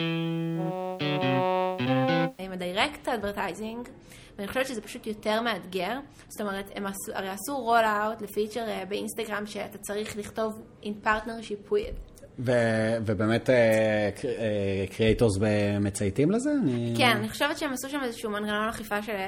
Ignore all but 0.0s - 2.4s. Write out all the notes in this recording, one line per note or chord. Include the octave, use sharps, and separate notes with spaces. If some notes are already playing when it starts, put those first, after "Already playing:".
Already playing: E3
F#3
D3 F#3
C3
B2
C3 C4
E3